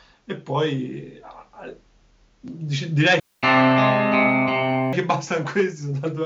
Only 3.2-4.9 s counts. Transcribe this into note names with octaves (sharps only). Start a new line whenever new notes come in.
C3 C4 D4
G#3
C3
C3